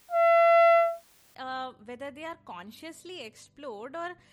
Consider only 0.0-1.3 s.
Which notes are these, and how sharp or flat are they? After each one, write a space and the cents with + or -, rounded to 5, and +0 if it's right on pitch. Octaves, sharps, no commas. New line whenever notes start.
E5 +40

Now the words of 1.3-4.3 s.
Uh, whether they are consciously explored or